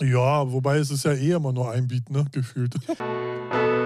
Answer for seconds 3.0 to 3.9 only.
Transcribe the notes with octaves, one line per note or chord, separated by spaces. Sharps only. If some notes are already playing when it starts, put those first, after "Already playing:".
Already playing: B2 A3 F#4
B2 B3 A4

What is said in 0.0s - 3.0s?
ja, wobei es ist ja eh immer nur ein Beat, ne, gefühlt.